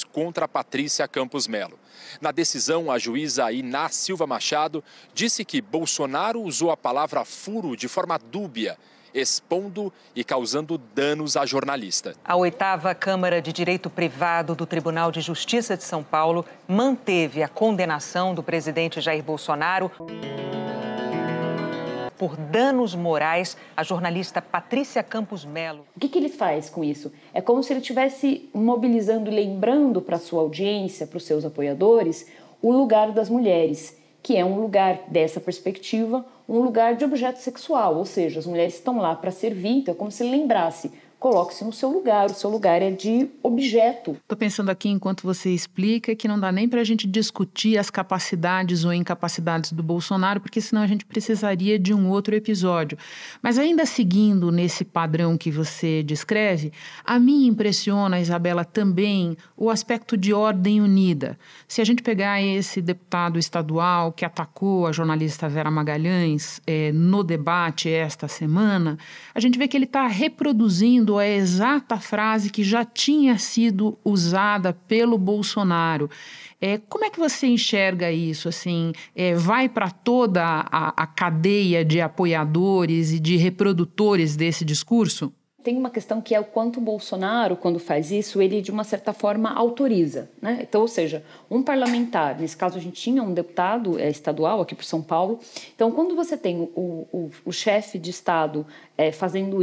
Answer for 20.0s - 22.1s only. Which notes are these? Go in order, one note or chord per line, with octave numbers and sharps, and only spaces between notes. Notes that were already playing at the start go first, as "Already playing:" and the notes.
Already playing: E3
A3
C#3
F#3
A3
B2
A3
B2
E3
E3
G#3
D4
C#4
B2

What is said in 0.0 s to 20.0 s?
contra Patrícia Campos Melo. Na decisão, a juíza Iná Silva Machado disse que Bolsonaro usou a palavra furo de forma dúbia expondo e causando danos à jornalista. A oitava Câmara de Direito Privado do Tribunal de Justiça de São Paulo manteve a condenação do presidente Jair Bolsonaro